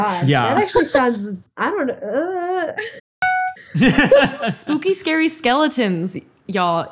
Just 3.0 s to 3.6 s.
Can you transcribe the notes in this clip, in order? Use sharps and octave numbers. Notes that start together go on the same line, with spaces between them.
F#5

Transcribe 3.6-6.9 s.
Uh, spooky, scary skeletons, y'all.